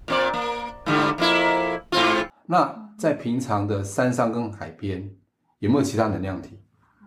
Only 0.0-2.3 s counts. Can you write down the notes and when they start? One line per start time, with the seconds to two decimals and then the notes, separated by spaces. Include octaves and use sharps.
0.08 A#2 C4 D5
0.33 A#3
0.86 G#2 D3 G3
1.18 F2 A#3 E4
1.92 G#2 C4 F4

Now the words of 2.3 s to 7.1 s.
那在平常的山上跟海边，有没有其他能量体？